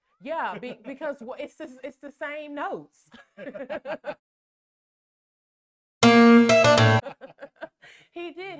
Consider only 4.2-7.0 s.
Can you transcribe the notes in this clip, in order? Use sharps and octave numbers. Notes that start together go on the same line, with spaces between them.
A#3
E5
D4
A2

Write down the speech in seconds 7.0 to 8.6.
he did.